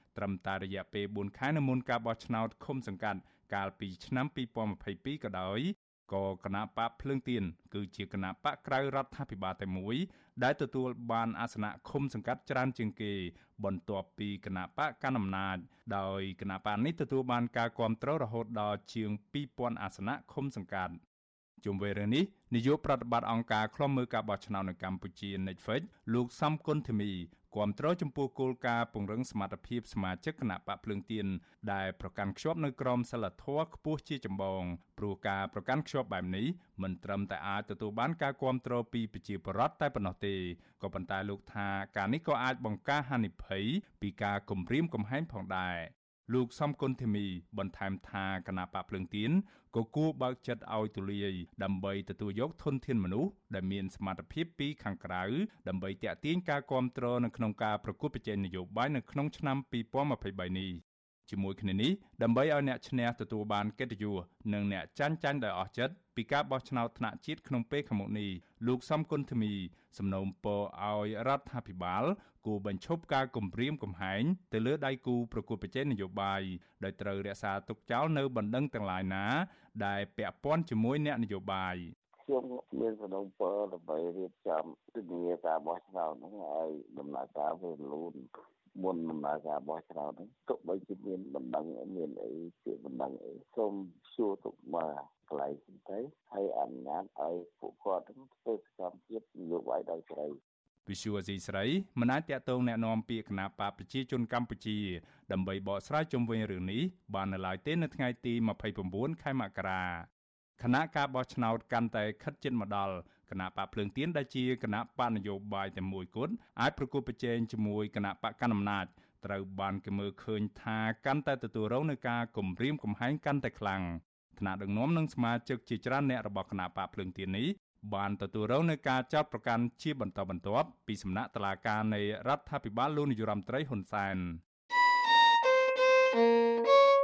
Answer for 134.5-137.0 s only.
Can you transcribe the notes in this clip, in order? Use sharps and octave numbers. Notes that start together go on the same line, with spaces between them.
B5
A#5
C5
C5
A#3
C#5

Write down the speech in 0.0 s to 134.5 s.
ត្រឹមតែរយៈពេល4ខែនៅមុនការបោះឆ្នោតឃុំសង្កាត់ កាលពីឆ្នាំ 2022ក៏ដោយ ក៏គណៈបកភ្លើងទៀនគឺជាគណៈបកក្រៅរដ្ឋាភិបាលតែមួយដែលទទួលបានអាសនៈឃុំសង្កាត់ច្រើនជាងគេបន្ទាប់ពីគណៈបកកណ្ដាលអំណាចដោយគណៈបកនេះទទួលបានការគ្រប់គ្រងរហូតដល់ជាង 2000អាសនៈឃុំសង្កាត់ ជុំវិញរឿងនេះ នាយកប្រតិបត្តិអង្គការឃ្លាំមើលការបោះឆ្នោតនៅកម្ពុជា Netflix លោកសំគុណធីមីគាំទ្រចំពោះគោលការណ៍ពង្រឹងសមត្ថភាពសមាជិកគណៈបកភ្លើងទៀនដែលប្រកាន់ខ្ជាប់នៅក្រមសីលធម៌ខ្ពស់ជាចម្បងព្រោះការប្រកាន់ខ្ជាប់បែបនេះមិនត្រឹមតែអាចទទួលបានការគាំទ្រពីប្រជាពលរដ្ឋតែប៉ុណ្ណោះទេក៏ប៉ុន្តែលោកថាការនេះក៏អាចបង្ការហានិភ័យពីការគំរាមកំហែងផងដែរលោកសំគុណធីមីបន្ថែមថាគណៈបកភ្លើងទៀនក៏គួរបើកចិត្តឲ្យទូលាយដើម្បីទទួលយកធនធានមនុស្សដែលមានសមត្ថភាពពីខាងក្រៅដើម្បីតាក់ទាញការគ្រប់គ្រងនៅក្នុងការប្រកួតប្រជែងនយោបាយនៅក្នុងឆ្នាំ 2023នេះ ជាមួយគ្នានេះដើម្បីឲ្យអ្នកឈ្នះទទួលបានកិត្តិយសនិងអ្នកចាញ់ចាញ់ដោយអស់ចិត្តពីការបោះឆ្នោតថ្នាក់ជាតិក្នុងពេលខាងមុខនេះលោកសំគុណធីមីសំណូមពរឲ្យរដ្ឋាភិបាលគួរបញ្ឈប់ការគំរាមកំហែងទៅលើដៃគូប្រកួតប្រជែងនយោបាយដោយត្រូវរក្សាទុកចោលនៅបណ្ដឹងទាំងឡាយណាដែលពាក់ព័ន្ធជាមួយអ្នកនយោបាយខ្ញុំមានសំណុំពរដើម្បីរៀបចំទិនាការបោះឆ្នោតហ្នឹងឲ្យដំណើរការវាលូនមុនដំណើរការបោះឆ្នោតហ្នឹងទោះបីជាមានបណ្ដឹងមានអីជាបណ្ដឹងអីសូមសួរទុកមកកន្លែងទៅហើយអនុញ្ញាតឲ្យពួកគាត់ធ្វើសកម្មភាពនយោបាយដោយស្រីវិសុវអេស៊ីស្រីមិនអាចតាក់ទងแนะនាំពាក្យគណៈបកប្រជាជនកម្ពុជាដើម្បីបកស្រាយជុំវិញរឿងនេះបាននៅឡើយទេនៅថ្ងៃទី 29ខែមករា គណៈការបោះឆ្នោតកាន់តែខិតជិតមកដល់គណៈបកភ្លើងទៀនដែលជាគណៈបកនយោបាយតែមួយគត់អាចប្រគល់ប្រជែងជាមួយគណៈបកកណ្ដាលអំណាចត្រូវបានគេមើលឃើញថាកាន់តែទទួលរងនឹងការគំរាមកំហែងកាន់តែខ្លាំងថ្នាក់ដឹកនាំនិងសមាជិកជាច្រើនអ្នករបស់គណៈបកភ្លើងទៀននេះបានទទួលរងនឹងការចោទប្រកាន់ជាបន្តបន្ទាប់ពីសំណាក់តុលាការនៃរដ្ឋាភិបាលលោកនាយរដ្ឋមន្ត្រីហ៊ុនសែន